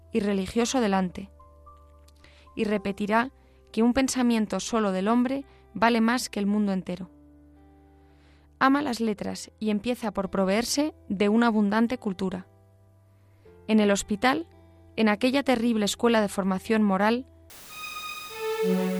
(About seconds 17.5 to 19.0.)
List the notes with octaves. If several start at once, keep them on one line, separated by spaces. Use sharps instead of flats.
D#6
A4
F#3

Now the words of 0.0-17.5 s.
y religioso delante. Y repetirá que un pensamiento solo del hombre vale más que el mundo entero ama las letras y empieza por proveerse de una abundante cultura. En el hospital, en aquella terrible escuela de formación moral,